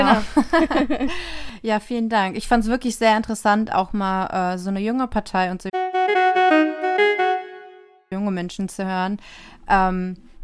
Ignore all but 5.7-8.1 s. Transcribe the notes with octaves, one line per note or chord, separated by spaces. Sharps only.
F#4
F#4
G#4
F#4
F#4
D#4
F#4
G#4
F#4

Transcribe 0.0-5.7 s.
genau. ja, vielen Dank. Ich fand es wirklich sehr interessant, auch mal äh, so eine junge Partei und so